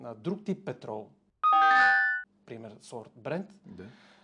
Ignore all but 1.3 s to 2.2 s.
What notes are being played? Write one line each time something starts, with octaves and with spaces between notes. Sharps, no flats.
D#6
G5
G6
A6
F#6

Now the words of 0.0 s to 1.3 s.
друг тип петрол,